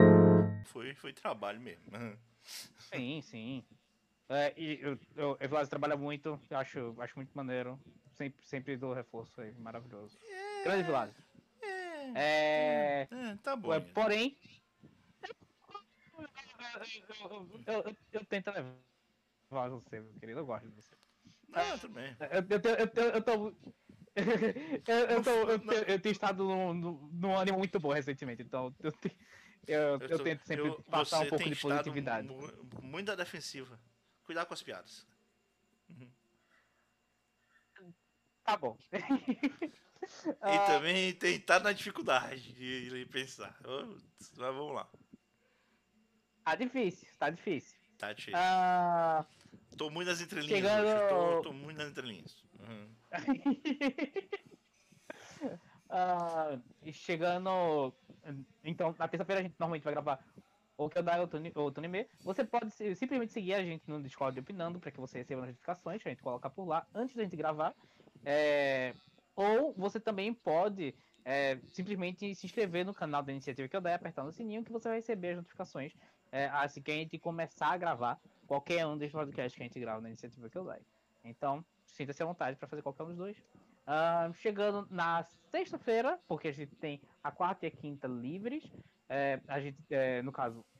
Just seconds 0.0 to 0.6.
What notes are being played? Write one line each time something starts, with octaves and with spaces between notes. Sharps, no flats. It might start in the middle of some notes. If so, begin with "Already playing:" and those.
Already playing: G#2 F3 A3 A#6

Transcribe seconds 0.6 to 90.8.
foi, foi trabalho mesmo. Sim, sim. É, e eu, eu, trabalha muito, eu acho, acho muito maneiro. Sempre, sempre dou reforço aí, maravilhoso. Grande Vlad. É, É, tá bom. Ué, Ian. porém. Eu, eu- eu- eu tento levar você, meu querido. Eu gosto de você. Não, tudo bem. Eu, eu, eu, tenho- eu tô. Eu, eu, tô, eu, tenho, eu tenho estado num, num, ânimo muito bom recentemente, então eu, te- eu, eu, tô- tento sempre eu- passar um pouco de positividade. mu- Muito da defensiva. Cuidar com as piadas. Tá bom. E Ah, também tem estado na dificuldade de, de pensar. Mas vamos lá. Tá difícil, tá difícil. Tá difícil. Ah, Tô muito nas entrelinhas chegando-. Tô, tô muito nas entrelinhas. Uhum. E chegando. Então, na terça-feira a gente normalmente vai gravar ou que eu dar ou Tuni- ou Tunime. Você pode simplesmente seguir a gente no Discord opinando para que você receba notificações, que a gente coloca por lá antes da gente gravar. É, ou você também pode é, simplesmente se inscrever no canal da iniciativa que eu der, apertando o sininho, que você vai receber as notificações é, assim que a gente começar a gravar qualquer um dos podcasts que a gente grava na iniciativa que eu der. Então, sinta-se à vontade para fazer qualquer um dos dois. Ah, chegando na sexta-feira, porque a gente tem a quarta e a quinta livres, é, a gente, é, no caso